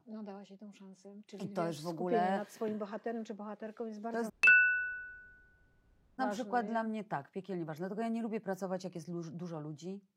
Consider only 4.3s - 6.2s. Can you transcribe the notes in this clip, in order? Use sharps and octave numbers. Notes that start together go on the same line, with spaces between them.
F#6 E7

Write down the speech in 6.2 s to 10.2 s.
na ważne, przykład nie? dla mnie tak, piekielnie ważne. Dlatego ja nie lubię pracować, jak jest dużo ludzi.